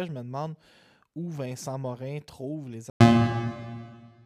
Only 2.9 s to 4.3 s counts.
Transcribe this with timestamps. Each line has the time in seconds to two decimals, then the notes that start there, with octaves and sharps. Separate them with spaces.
3.00 A#2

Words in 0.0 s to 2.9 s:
je me demande où Vincent Morin trouve les